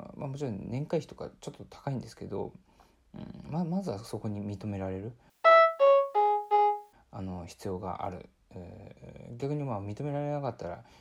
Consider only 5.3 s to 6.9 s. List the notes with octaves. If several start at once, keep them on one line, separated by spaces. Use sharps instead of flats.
E5
C#5
G#4
G#4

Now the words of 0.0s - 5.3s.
まあもちろん年会費とかちょっと高いんですけど、うんままずはそこに認められる